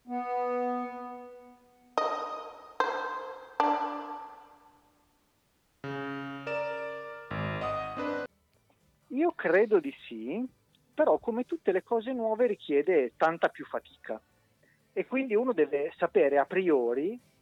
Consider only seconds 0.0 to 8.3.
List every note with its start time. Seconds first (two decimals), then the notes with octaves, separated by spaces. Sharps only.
0.08 B3
1.98 D#5
2.80 C5
3.60 D4
5.84 C#3
6.47 A#4 D5 E7
7.31 G#1
7.61 D#5 F#5 D#6
7.97 C4 D4 B4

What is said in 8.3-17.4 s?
Io credo di sì, però come tutte le cose nuove richiede tanta più fatica e quindi uno deve sapere a priori